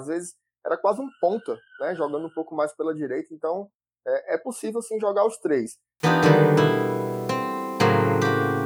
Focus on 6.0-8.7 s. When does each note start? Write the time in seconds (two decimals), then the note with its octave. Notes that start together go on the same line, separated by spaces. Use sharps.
6.03 E3 B3 D4 D#4 F4 G4
6.22 D3 D#3 F#3 G3
6.57 B2 E4
7.29 C4
7.80 A2 C#3 F#3 A#3 C4
8.21 F#4 G4